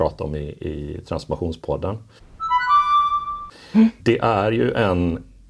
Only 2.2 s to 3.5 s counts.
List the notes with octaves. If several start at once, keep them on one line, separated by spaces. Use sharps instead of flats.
E6
B5
F#6
D6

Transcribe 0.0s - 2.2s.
prata om i, i Transformationspodden.